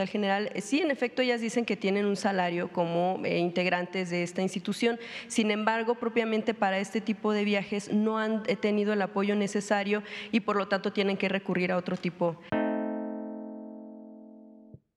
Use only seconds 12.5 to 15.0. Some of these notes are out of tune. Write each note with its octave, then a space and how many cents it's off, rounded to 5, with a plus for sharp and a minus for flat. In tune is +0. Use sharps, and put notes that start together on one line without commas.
A3 +0 C4 +0 D#4 +0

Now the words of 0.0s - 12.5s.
el general, eh, sí, en efecto, ellas dicen que tienen un salario como integrantes de esta institución, sin embargo, propiamente para este tipo de viajes no han tenido el apoyo necesario y por lo tanto tienen que recurrir a otro tipo,